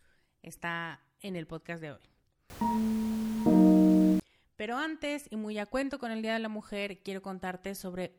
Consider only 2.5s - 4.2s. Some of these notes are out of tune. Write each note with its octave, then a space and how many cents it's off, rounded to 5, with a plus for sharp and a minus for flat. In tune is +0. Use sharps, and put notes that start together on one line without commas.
A3 +0 A#5 +15
F#3 +15 A#3 +0 D#4 +0